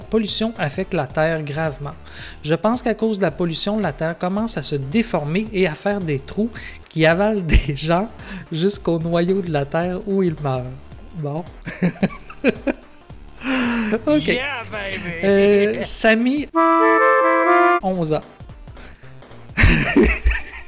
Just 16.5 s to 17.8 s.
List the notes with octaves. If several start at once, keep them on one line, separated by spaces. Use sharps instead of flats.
E4 D6
A4
C5
E4
F4 D6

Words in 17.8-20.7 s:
11 ans.